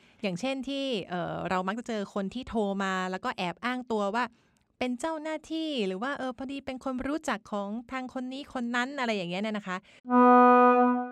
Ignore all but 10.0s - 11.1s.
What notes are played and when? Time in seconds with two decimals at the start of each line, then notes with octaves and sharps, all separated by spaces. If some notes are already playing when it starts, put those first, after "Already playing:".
10.07 B3